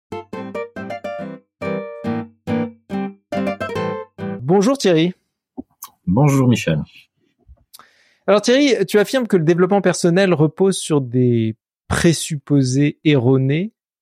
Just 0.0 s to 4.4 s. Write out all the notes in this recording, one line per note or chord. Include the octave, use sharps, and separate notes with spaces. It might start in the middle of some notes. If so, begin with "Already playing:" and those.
F4 A4
A2 G3 C4 A4 C5
A#4 D5
A2 G3 C4 C5 E5
D5 F5
D5 F5
E3 G3 C4
E3 G3 C4 A#4 D5
A2 E3 A#3 D4
A2 E3 A#3 D4
D3 G3 C4
D3 G3 C4 D5 F5
D5 F5
C5 E5
A#4
A2 E3 G3 A4 C5
A2 E3 G3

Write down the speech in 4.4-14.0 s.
Bonjour Thierry. Bonjour Michel. Alors Thierry, tu affirmes que le développement personnel repose sur des présupposés erronés